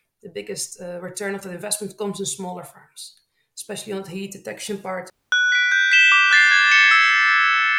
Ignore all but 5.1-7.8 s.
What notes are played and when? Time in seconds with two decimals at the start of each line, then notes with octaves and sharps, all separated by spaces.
5.32 F#6
5.52 B6 D7
5.72 G6
5.92 B6 E7 G7
6.12 D6
6.31 F#6 A6 C7
6.51 G#6
6.72 C#7 E7 G7
6.91 E6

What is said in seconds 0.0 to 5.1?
the biggest uh, return of that investment comes in smaller farms, especially on the heat detection part.